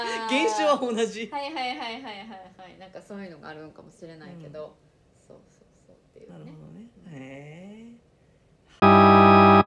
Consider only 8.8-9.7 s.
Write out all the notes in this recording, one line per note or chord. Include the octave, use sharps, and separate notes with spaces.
G2 G3 D#4 E4 G#5 D#6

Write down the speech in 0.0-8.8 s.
現象は同じ。はいはいはいはいはいはいなんかそういうのがあるのかもしれないけど、そうそうそうっていうね。なるほどね。へえ